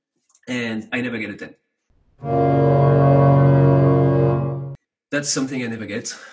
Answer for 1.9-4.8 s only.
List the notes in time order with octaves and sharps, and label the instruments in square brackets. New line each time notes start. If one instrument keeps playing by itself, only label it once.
[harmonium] F#2 A#2 A#3 [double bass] C#3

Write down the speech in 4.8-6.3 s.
That's something I never get.